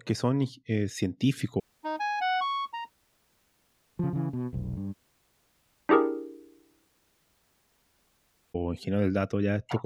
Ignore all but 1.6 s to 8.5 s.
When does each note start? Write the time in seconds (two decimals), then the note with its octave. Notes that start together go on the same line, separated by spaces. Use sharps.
1.84 D#4
2.00 G#5
2.21 F#5
2.41 C#6
2.73 A#5
3.99 C#3 F3
4.13 C#3 E3
4.33 B2
4.53 F1 B1
4.77 G2
5.89 D4 E4 G4 G#4 A#4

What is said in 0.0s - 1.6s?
que son eh, científicos